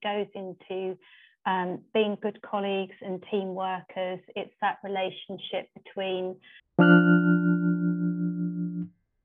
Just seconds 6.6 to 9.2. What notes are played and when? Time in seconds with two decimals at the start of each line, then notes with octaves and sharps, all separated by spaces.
6.79 F3 D4 F6 F#6